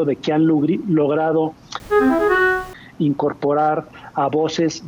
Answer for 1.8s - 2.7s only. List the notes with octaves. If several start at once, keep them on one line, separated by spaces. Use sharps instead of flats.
G#4
C4
E4
G#4
F#4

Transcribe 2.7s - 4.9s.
incorporar a voces